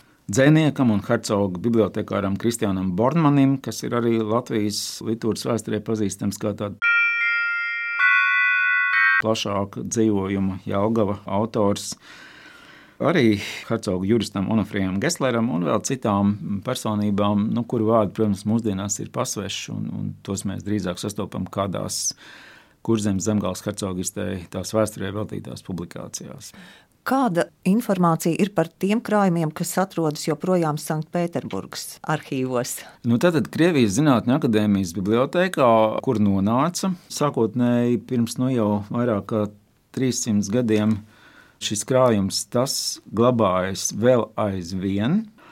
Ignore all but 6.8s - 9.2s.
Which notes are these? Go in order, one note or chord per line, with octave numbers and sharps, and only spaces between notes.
F6 A#6 D7 E7
C7
C#6 F#6 B6 D#7 E7
E6 G6 A#6 B6 C#7